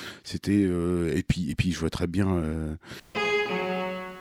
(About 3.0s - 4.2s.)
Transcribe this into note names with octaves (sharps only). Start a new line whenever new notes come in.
G#4
F#3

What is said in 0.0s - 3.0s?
C'était euh, et puis et puis je vois très bien euh,